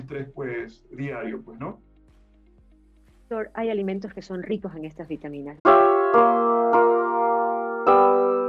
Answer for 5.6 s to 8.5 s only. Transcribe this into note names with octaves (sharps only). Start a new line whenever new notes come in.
F4 G4 C#5 E5
A#3 C6
F4 A#4
G3 B3 E6